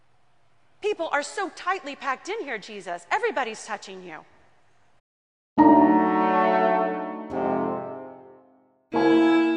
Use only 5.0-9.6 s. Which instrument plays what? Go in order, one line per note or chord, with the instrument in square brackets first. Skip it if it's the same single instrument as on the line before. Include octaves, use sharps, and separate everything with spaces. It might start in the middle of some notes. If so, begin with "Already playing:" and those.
[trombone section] F#3 A3 [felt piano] D4 D#4 A#5
[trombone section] F2 G#2 C3
[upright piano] A#3 G#5 [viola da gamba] E4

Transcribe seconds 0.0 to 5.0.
People are so tightly packed in here, Jesus. Everybody's touching you.